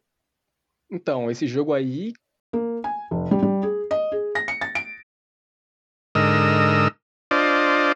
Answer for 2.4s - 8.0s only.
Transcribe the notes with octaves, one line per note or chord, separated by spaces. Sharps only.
A#3
G#5
F1
G3
G3
G#4
D#5
G#4
A#6
C#7
A6
D7
G#2 D3 A#4 D#5 E6
D4 F4 C5 D5 D#5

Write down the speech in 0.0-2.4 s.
Então, esse jogo aí